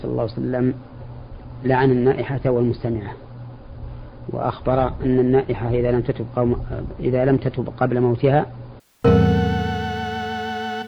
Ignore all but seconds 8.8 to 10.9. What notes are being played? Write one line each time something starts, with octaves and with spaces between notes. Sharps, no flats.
E2 G#2 C3 G3 A3 A#4 F#5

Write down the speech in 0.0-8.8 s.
صلى الله عليه وسلم لعن النائحة والمستمعة وأخبر أن النائحة إذا لم تتب إذا لم تتب قبل موتها